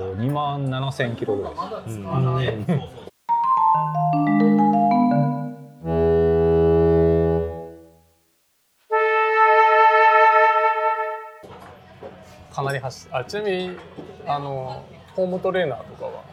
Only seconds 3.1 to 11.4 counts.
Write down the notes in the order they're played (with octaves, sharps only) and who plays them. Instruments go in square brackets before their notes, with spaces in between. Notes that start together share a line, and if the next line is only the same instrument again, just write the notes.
[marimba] A#5
C6
A5
D#3
F5
D4
G#3
A#4
G#5
F5
B3
D3
[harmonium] E2 E3
[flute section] A4 D#5